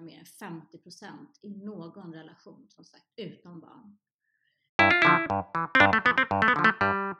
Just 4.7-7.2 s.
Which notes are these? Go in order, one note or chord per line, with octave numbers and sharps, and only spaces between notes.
G2 E4
F4
D3 F3 E4
G2
E3
C4
G2 D4
A3
E3 B3
C4
G2
A3
B3
D3 F3
A3
G2 G3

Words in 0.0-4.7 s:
mer än 50% i någon relation, som sagt, utan barn